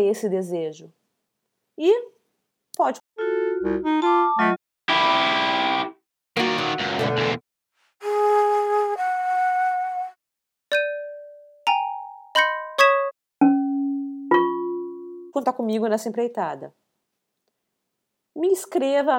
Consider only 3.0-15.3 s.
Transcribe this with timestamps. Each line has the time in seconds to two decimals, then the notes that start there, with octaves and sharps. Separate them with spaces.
3.19 F4 F#4 A4
3.63 C2
3.83 D#4
4.02 F4 A5 D6
4.39 F#3 A3 F4 D#5
4.90 E4 G4
6.37 D#3 A#3 F#4 D5
6.58 F#3
6.78 C#2 F#2
6.99 B2 D3 A3
7.17 E2 A#2
8.02 G#4
8.97 F#5
10.72 D5 G6 D#7
11.67 G5 G#5 A#5
12.35 D#5 B5 C6 G6 A#6 C#7
12.78 C#5 C#6 D#6 G#6 B6 E7
13.41 C#4
14.31 F4 C#6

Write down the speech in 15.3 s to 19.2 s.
contar comigo nessa empreitada. Me escreva,